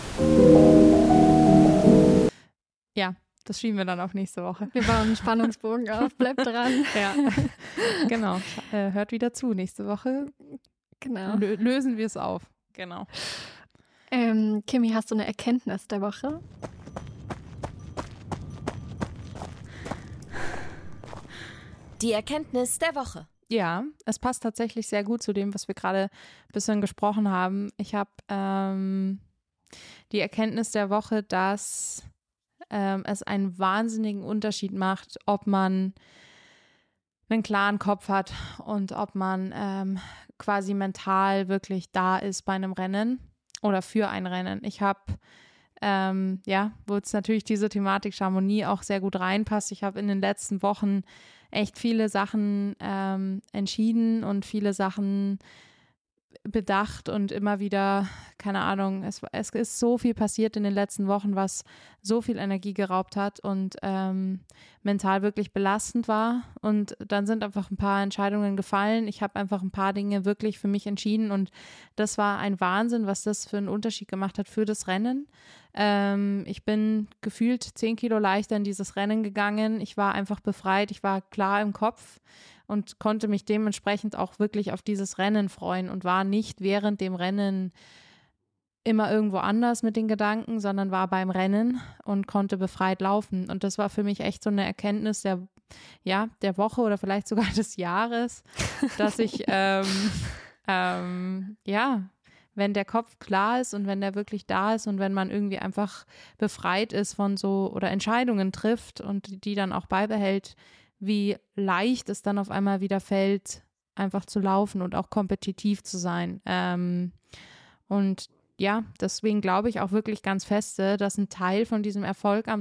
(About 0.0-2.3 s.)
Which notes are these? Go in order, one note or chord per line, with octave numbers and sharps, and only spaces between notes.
D#2 C5
D#3 G3 B4
D#2 D#5
D#3 G3
D#2 E5
D#3 G3 F#5
D#2
D#3 G3 E5
F#2 D#5
D#3 G3 B3 A4
F#2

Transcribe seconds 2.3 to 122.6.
ja, das schieben wir dann auf nächste Woche. Wir bauen einen Spannungsbogen auf. Bleibt dran. ja, genau. Äh, hört wieder zu. Nächste Woche genau. lösen wir es auf. Genau. Ähm, Kimi, hast du eine Erkenntnis der Woche? Die Erkenntnis der Woche. Ja, es passt tatsächlich sehr gut zu dem, was wir gerade ein bisschen gesprochen haben. Ich habe ähm, die Erkenntnis der Woche, dass ähm, es einen wahnsinnigen Unterschied macht, ob man einen klaren Kopf hat und ob man ähm, quasi mental wirklich da ist bei einem Rennen oder für ein Rennen. Ich habe ähm, ja, wo jetzt natürlich diese Thematik Chamonix auch sehr gut reinpasst. Ich habe in den letzten Wochen echt viele Sachen ähm, entschieden und viele Sachen bedacht und immer wieder, keine Ahnung, es, es ist so viel passiert in den letzten Wochen, was so viel Energie geraubt hat und ähm, mental wirklich belastend war. Und dann sind einfach ein paar Entscheidungen gefallen. Ich habe einfach ein paar Dinge wirklich für mich entschieden und das war ein Wahnsinn, was das für einen Unterschied gemacht hat für das Rennen. Ähm, ich bin gefühlt zehn Kilo leichter in dieses Rennen gegangen. Ich war einfach befreit, ich war klar im Kopf und konnte mich dementsprechend auch wirklich auf dieses Rennen freuen und war nicht während dem Rennen immer irgendwo anders mit den Gedanken, sondern war beim Rennen und konnte befreit laufen. Und das war für mich echt so eine Erkenntnis der, ja, der Woche oder vielleicht sogar des Jahres, dass ich, ähm, ähm, ja, wenn der Kopf klar ist und wenn der wirklich da ist und wenn man irgendwie einfach befreit ist von so oder Entscheidungen trifft und die dann auch beibehält, wie leicht es dann auf einmal wieder fällt, einfach zu laufen und auch kompetitiv zu sein. Ähm, und ja, deswegen glaube ich auch wirklich ganz feste, dass ein Teil von diesem Erfolg am